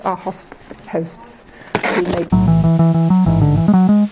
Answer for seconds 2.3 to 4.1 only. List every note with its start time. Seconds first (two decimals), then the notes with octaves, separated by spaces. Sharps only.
2.32 B1 A2 F#3
2.48 E3
2.64 E3
2.79 E3
2.94 E3
3.10 F#3
3.26 A1 G#2 E3
3.41 D3
3.57 E3
3.68 G#3
3.74 F#3
3.89 G#3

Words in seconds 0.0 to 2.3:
are host, hosts who make